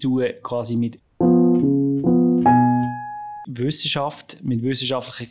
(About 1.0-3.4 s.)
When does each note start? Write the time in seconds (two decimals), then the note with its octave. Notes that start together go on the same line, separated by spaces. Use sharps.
1.21 F3 B3
1.62 C#3
2.04 F3 B3
2.46 B2 G#5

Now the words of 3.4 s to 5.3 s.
Wissenschaft, mit wissenschaftlichen